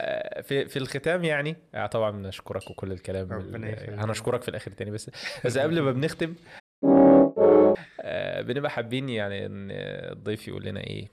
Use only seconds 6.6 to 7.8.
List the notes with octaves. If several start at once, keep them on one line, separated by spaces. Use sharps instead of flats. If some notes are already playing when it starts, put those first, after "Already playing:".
D#3 E3 G3 B3 C#4
G#2 F#3 G#3 D#4 A4 C#5